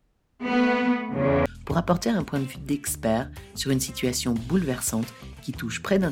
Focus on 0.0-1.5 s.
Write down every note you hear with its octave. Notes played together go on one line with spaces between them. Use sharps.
A3 B3
E2 C#3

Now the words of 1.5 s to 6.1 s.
pour apporter un point de vue d'expert sur une situation bouleversante qui touche près d'un